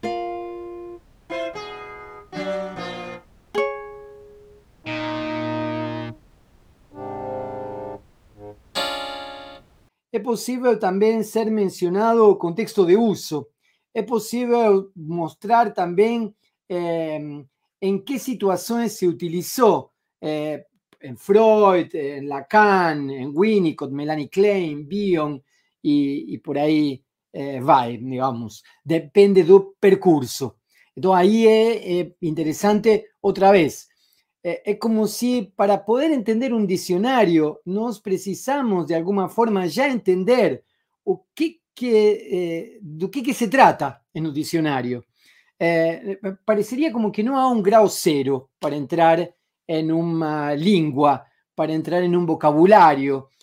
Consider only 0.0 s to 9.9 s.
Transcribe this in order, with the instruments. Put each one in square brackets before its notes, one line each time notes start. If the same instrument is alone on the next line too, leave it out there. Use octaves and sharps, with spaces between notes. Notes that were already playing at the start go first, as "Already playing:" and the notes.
[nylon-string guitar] F4 A#4 D5 F5
[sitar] E4 F4 C5
B2 G#4
F#3 D4 F#4
A#2 F3 F4
[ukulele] G#4 C#5
[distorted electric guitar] A#2 [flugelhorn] D#4
[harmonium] G#2 C3 G3 D4
G#2
[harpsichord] G#3 C#4 D4 F4